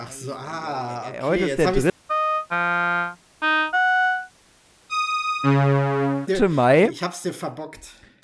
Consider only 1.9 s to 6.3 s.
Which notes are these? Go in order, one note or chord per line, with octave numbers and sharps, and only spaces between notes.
D#5
F3
D#4
F#5
D#6
C#3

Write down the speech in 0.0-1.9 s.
Ach so, ah. Okay. Heute ist der 3.